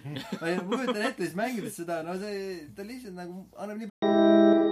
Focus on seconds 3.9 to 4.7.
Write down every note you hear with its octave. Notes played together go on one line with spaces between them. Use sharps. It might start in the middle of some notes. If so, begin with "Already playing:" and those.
G#3 E4 G4 A#6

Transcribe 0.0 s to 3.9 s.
ma ei- ma kujutan ette siis mängides seda, no see, ta lihtsalt nagu annab nii